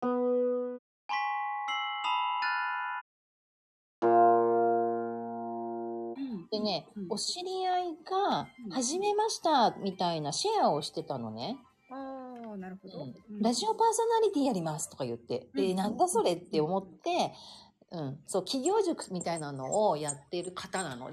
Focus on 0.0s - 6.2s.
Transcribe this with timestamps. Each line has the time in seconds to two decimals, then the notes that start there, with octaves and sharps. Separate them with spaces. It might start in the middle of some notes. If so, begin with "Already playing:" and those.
0.02 B3
1.09 G#5 A#5 C6 C#6 B6
1.68 E6 C7 F#7
2.04 A5 B5 D#6 F7
2.42 F6 F#6 A6 D#7
4.02 A#2 F4